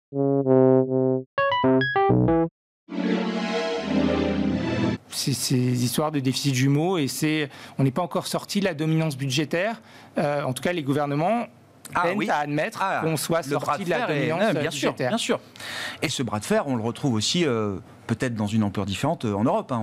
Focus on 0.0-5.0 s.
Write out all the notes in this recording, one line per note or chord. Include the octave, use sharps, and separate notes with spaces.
C#3
C3
C3
C#5
B5
C3
G#6
G4
B1
E3
F#3 A3 A#3 C#4 D4 E4
A#4 E5 F#5 G#5 C6
E2 G3 G#3 C4 D4
F2 G#2 B2 E4 A5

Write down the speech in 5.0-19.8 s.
ces, histoires de déficit jumeaux et on n'est pas encore sorti de la dominance budgétaire. en tout cas, les gouvernements ah, oui. à admettre ah, qu'on soit sorti de, la dominance bien Sûr, bien sûr. Et ce bras de fer, on le retrouve aussi peut-être dans une ampleur différente euh, en Europe. Hein.